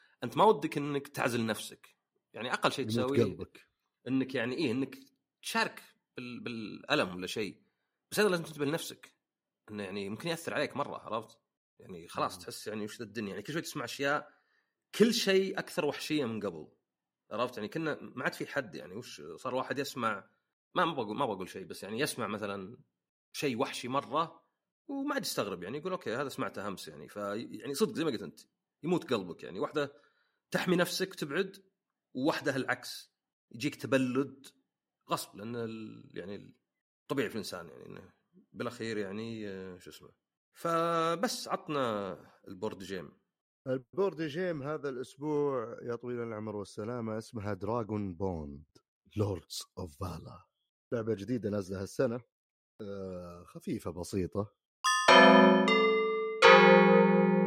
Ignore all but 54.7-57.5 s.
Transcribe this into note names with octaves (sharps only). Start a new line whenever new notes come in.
C6 D#6 A6
F#3 G#3 C4 F#4 C5 E5
A4
F3 G3 F#4 G#4 A#4 C5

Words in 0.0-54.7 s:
أنت ما ودك إنك تعزل نفسك يعني أقل شيء تسويه قلبك إنك يعني إيه إنك تشارك بال... بالألم ولا شيء بس هذا لازم تنتبه لنفسك إنه يعني ممكن يأثر عليك مرة عرفت؟ يعني خلاص مم. تحس يعني وش ذا الدنيا يعني كل شوي تسمع أشياء كل شيء أكثر وحشية من قبل عرفت؟ يعني كنا ما عاد في حد يعني وش صار واحد يسمع ما ما بقول ما بقول شيء بس يعني يسمع مثلا شيء وحشي مرة وما عاد يستغرب يعني يقول okay هذا سمعته أمس يعني. ف يعني صدق زي ما قلت أنت يموت قلبك يعني. واحدة تحمي نفسك وتبعد وواحدة العكس يجيك تبلد غصب لأن ال... يعني طبيعي في الإنسان يعني إنه بالأخير يعني آه، شو اسمه. فبس عطنا ال board game. البورد جيم هذا الأسبوع يا طويل العمر والسلامة اسمها Dragon Bond Lords of Vaala لعبة جديدة نازلة هالسنة آه، خفيفة بسيطة